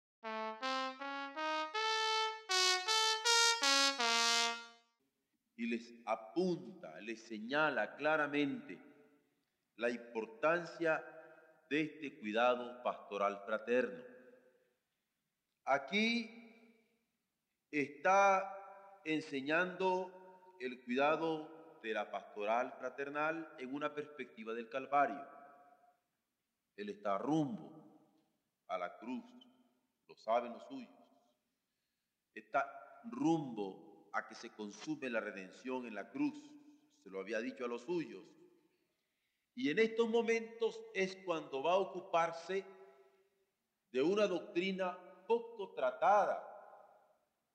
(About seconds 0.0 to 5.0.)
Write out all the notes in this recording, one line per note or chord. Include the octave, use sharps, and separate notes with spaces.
A3
C4
C#4
D#4
A4
F#4
A4
A#4
C#4
A#3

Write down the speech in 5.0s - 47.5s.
y les apunta, les señala claramente la importancia de este cuidado pastoral fraterno. Aquí está enseñando el cuidado de la pastoral fraternal en una perspectiva del Calvario. Él está rumbo a la cruz, lo saben los suyos. Está rumbo a que se consume la redención en la cruz. Se lo había dicho a los suyos. Y en estos momentos es cuando va a ocuparse de una doctrina poco tratada.